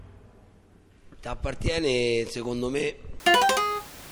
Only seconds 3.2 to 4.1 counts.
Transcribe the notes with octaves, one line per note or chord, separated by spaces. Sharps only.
F4
B4
G5
C5
G#4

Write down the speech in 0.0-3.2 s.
Ti appartiene, secondo me,